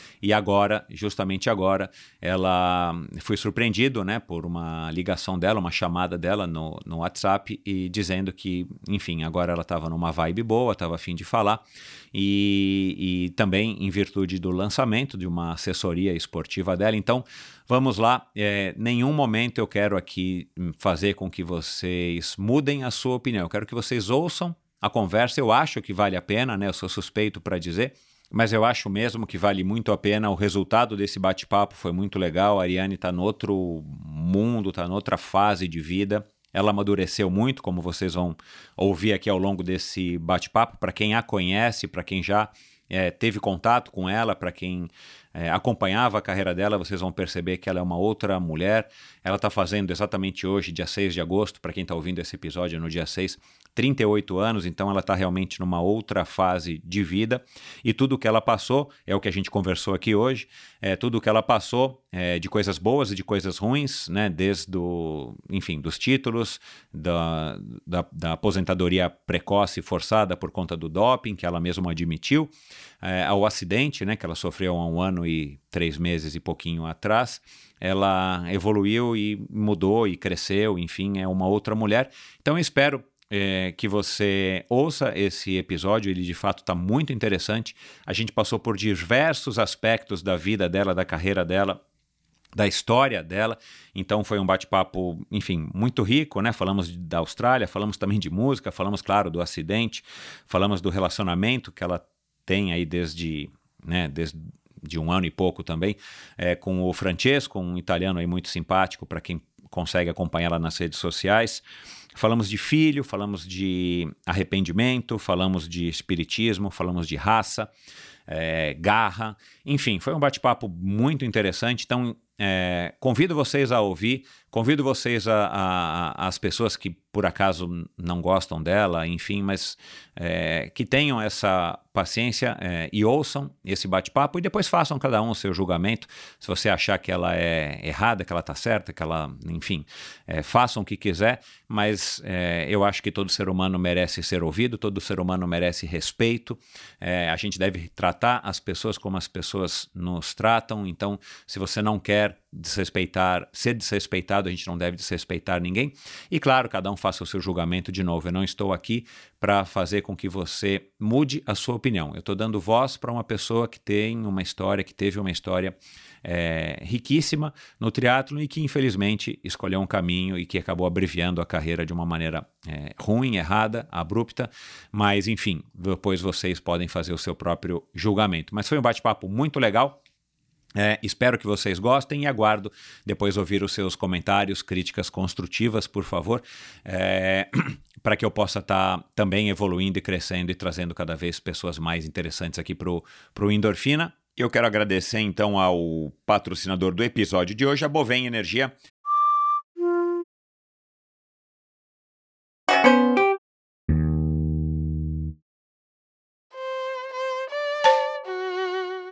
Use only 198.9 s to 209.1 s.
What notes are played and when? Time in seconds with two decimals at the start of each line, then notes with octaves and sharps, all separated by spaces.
199.06 D6
199.77 F4
202.69 C3 C#4 F#4
202.84 B3 C#4 C5
203.17 G4
203.89 D#2
206.55 C5
207.13 C5
207.50 D5
207.84 C5 A5
208.26 F#4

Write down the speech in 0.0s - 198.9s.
E agora, justamente agora, ela foi surpreendido né, por uma ligação dela, uma chamada dela no, no WhatsApp, e dizendo que, enfim, agora ela estava numa vibe boa, estava afim de falar, e, e também em virtude do lançamento de uma assessoria esportiva dela. Então, Vamos lá, é, nenhum momento eu quero aqui fazer com que vocês mudem a sua opinião. Eu quero que vocês ouçam a conversa. Eu acho que vale a pena, né? Eu sou suspeito para dizer, mas eu acho mesmo que vale muito a pena. O resultado desse bate-papo foi muito legal. A Ariane está no outro mundo, está noutra fase de vida. Ela amadureceu muito, como vocês vão ouvir aqui ao longo desse bate-papo. Para quem a conhece, para quem já é, teve contato com ela, para quem é, acompanhava a carreira dela, vocês vão perceber que ela é uma outra mulher. Ela está fazendo exatamente hoje, dia 6 de agosto, para quem está ouvindo esse episódio no dia 6, 38 anos, então ela está realmente numa outra fase de vida. E tudo que ela passou, é o que a gente conversou aqui hoje, é tudo que ela passou é, de coisas boas e de coisas ruins, né? Desde do, enfim, dos títulos, da, da, da aposentadoria precoce forçada por conta do doping, que ela mesma admitiu, é, ao acidente, né? Que ela sofreu há um ano e três meses e pouquinho atrás ela evoluiu e mudou e cresceu, enfim, é uma outra mulher. Então eu espero é, que você ouça esse episódio, ele de fato está muito interessante. A gente passou por diversos aspectos da vida dela, da carreira dela, da história dela. Então foi um bate-papo, enfim, muito rico, né? Falamos da Austrália, falamos também de música, falamos, claro, do acidente, falamos do relacionamento que ela tem aí desde, né, desde de um ano e pouco também, é, com o Francesco, um italiano aí muito simpático para quem consegue acompanhar ela nas redes sociais. Falamos de filho, falamos de arrependimento, falamos de espiritismo, falamos de raça, é, garra, enfim, foi um bate-papo muito interessante. Então, é, convido vocês a ouvir, convido vocês a, a, as pessoas que por acaso não gostam dela, enfim, mas é, que tenham essa paciência é, e ouçam esse bate-papo e depois façam cada um o seu julgamento. Se você achar que ela é errada, que ela está certa, que ela, enfim, é, façam o que quiser, mas é, eu acho que todo ser humano merece ser ouvido, todo ser humano merece respeito. É, a gente deve tratar as pessoas como as pessoas nos tratam. Então, se você não quer desrespeitar, ser desrespeitado, a gente não deve desrespeitar ninguém. E claro, cada um faça o seu julgamento de novo. Eu não estou aqui para fazer com que você mude a sua opinião. Eu estou dando voz para uma pessoa que tem uma história, que teve uma história é, riquíssima no triatlo e que infelizmente escolheu um caminho e que acabou abreviando a carreira de uma maneira é, ruim, errada, abrupta. Mas enfim, depois vocês podem fazer o seu próprio julgamento. Mas foi um bate-papo muito legal. É, espero que vocês gostem e aguardo depois ouvir os seus comentários, críticas construtivas, por favor, é, para que eu possa estar tá também evoluindo e crescendo e trazendo cada vez pessoas mais interessantes aqui para o Endorfina. Eu quero agradecer então ao patrocinador do episódio de hoje, a Bovem Energia.